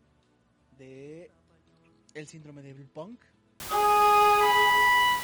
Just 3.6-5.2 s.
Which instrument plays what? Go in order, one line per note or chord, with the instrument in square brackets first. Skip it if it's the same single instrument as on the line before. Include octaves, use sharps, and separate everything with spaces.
[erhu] G#4 [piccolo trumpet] D#6
[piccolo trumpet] B5